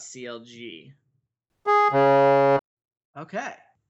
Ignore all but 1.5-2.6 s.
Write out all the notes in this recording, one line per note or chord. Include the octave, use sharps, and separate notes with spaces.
G#4
C#3